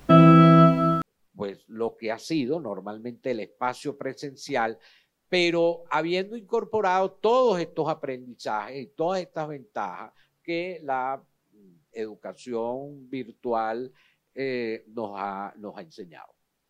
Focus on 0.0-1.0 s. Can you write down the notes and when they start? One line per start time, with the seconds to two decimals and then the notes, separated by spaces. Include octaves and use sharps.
0.09 E3 C4 E4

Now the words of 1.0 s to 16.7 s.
pues lo que ha sido normalmente el espacio presencial, pero habiendo incorporado todos estos aprendizajes y todas estas ventajas que la educación virtual eh, nos, ha, nos ha enseñado.